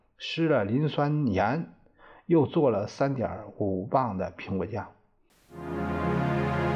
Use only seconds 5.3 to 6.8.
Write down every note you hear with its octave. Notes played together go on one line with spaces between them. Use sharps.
E2 C#3 F3 G#3 F4
F4
G#4